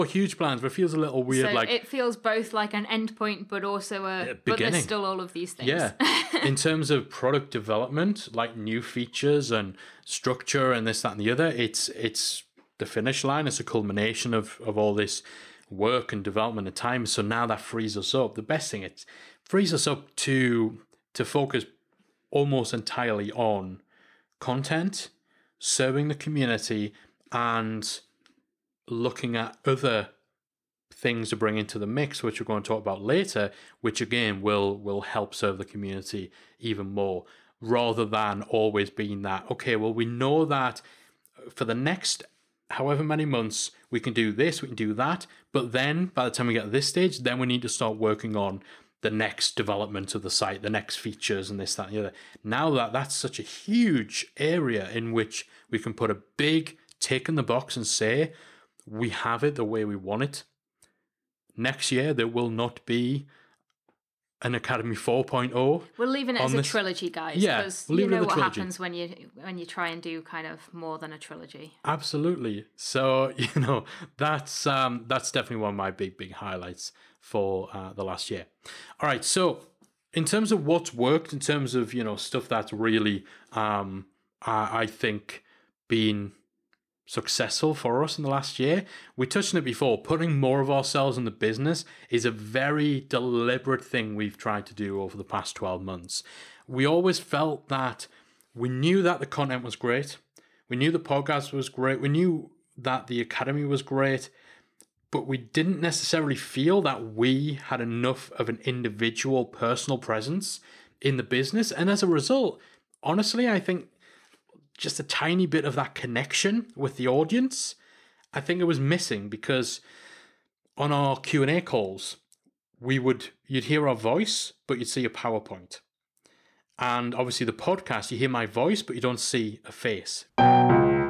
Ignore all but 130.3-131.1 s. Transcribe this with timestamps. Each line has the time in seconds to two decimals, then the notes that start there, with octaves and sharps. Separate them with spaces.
130.38 B2 F#3 G5
130.69 C#2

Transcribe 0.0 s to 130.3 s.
huge plans, but it feels a little weird. so like it feels both like an endpoint, but also a. But beginning. there's still all of these things. Yeah. in terms of product development, like new features and structure and this, that, and the other, it's it's the finish line. It's a culmination of, of all this work and development and time. So now that frees us up. The best thing it frees us up to to focus almost entirely on content, serving the community, and looking at other things to bring into the mix, which we're going to talk about later, which again will will help serve the community even more, rather than always being that okay. Well, we know that for the next however many months we can do this, we can do that, but then by the time we get to this stage, then we need to start working on the next development of the site, the next features, and this, that, and the other. Now that that's such a huge area in which we can put a big tick in the box and say we have it the way we want it next year there will not be an Academy 4.0. We're leaving it as a trilogy, guys. Yeah, because we'll you know what trilogy. happens when you when you try and do kind of more than a trilogy. Absolutely. So you know that's um, that's definitely one of my big big highlights for uh, the last year. All right. So in terms of what's worked, in terms of you know stuff that's really um, I, I think been successful for us in the last year. We touched on it before. Putting more of ourselves in the business is a very deliberate thing we've tried to do over the past 12 months. We always felt that we knew that the content was great. We knew the podcast was great. We knew that the academy was great, but we didn't necessarily feel that we had enough of an individual personal presence in the business. And as a result, honestly, I think just a tiny bit of that connection with the audience, I think it was missing because on our Q&A calls, we would you'd hear our voice, but you'd see a PowerPoint. And obviously the podcast, you hear my voice, but you don't see a face. If